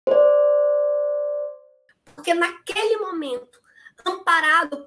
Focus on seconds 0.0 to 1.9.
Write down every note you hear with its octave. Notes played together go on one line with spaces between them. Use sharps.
C5 D5